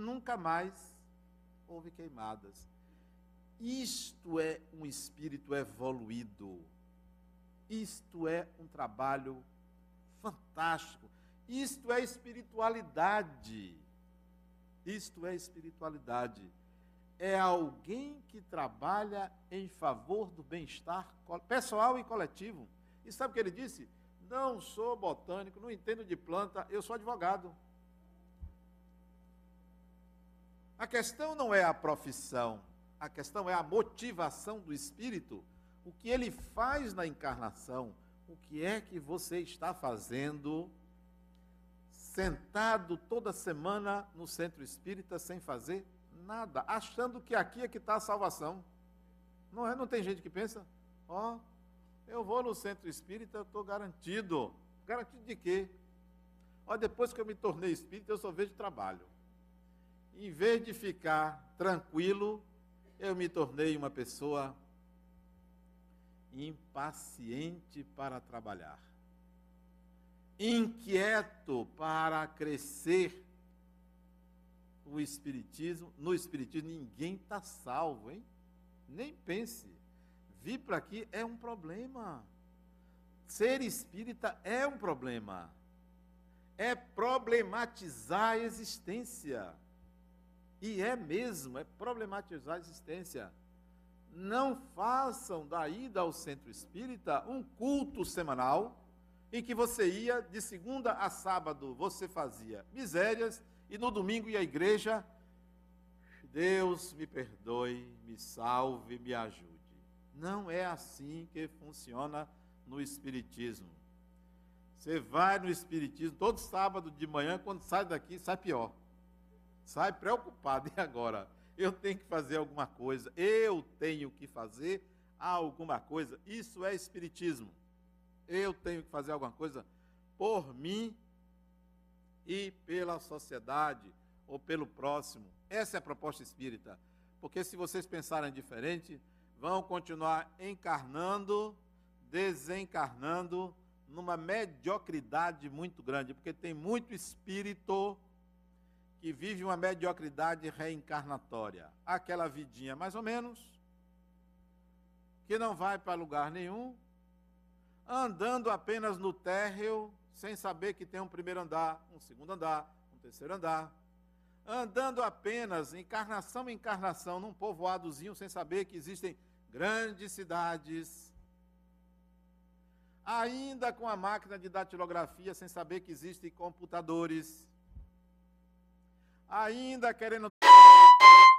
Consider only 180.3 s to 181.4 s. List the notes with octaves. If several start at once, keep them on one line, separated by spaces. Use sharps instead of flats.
B5
C6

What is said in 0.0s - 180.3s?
nunca mais houve queimadas. Isto é um espírito evoluído. Isto é um trabalho fantástico. Isto é espiritualidade. Isto é espiritualidade. É alguém que trabalha em favor do bem-estar pessoal e coletivo. E sabe o que ele disse? Não sou botânico, não entendo de planta, eu sou advogado. A questão não é a profissão, a questão é a motivação do espírito, o que ele faz na encarnação, o que é que você está fazendo sentado toda semana no centro espírita sem fazer nada, achando que aqui é que está a salvação. Não é? Não tem gente que pensa, ó, oh, eu vou no centro espírita, eu estou garantido. Garantido de quê? Olha, depois que eu me tornei espírita, eu só vejo trabalho. Em vez de ficar tranquilo, eu me tornei uma pessoa impaciente para trabalhar, inquieto para crescer. O espiritismo, no espiritismo ninguém está salvo, hein? Nem pense vir para aqui é um problema. Ser espírita é um problema. É problematizar a existência. E é mesmo, é problematizar a existência. Não façam da ida ao centro espírita um culto semanal em que você ia de segunda a sábado, você fazia misérias e no domingo ia à igreja. Deus me perdoe, me salve, me ajude. Não é assim que funciona no Espiritismo. Você vai no Espiritismo todo sábado de manhã, quando sai daqui, sai pior. Sai preocupado. E agora? Eu tenho que fazer alguma coisa. Eu tenho que fazer alguma coisa. Isso é Espiritismo. Eu tenho que fazer alguma coisa por mim e pela sociedade ou pelo próximo. Essa é a proposta espírita. Porque se vocês pensarem diferente, vão continuar encarnando, desencarnando numa mediocridade muito grande, porque tem muito espírito que vive uma mediocridade reencarnatória. Aquela vidinha mais ou menos, que não vai para lugar nenhum, andando apenas no térreo, sem saber que tem um primeiro andar, um segundo andar, um terceiro andar, andando apenas encarnação em encarnação num povoadozinho, sem saber que existem grandes cidades, ainda com a máquina de datilografia, sem saber que existem computadores, ainda querendo